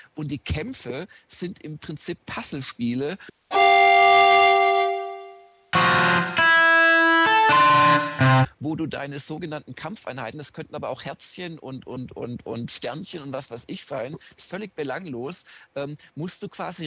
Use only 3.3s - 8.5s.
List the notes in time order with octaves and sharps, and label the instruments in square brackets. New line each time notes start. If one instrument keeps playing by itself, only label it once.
[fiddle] G4 F5
[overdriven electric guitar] F3 F#4
E4
A4
D4 C6
C3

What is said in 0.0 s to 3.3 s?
Und die Kämpfe sind im Prinzip Puzzlespiele,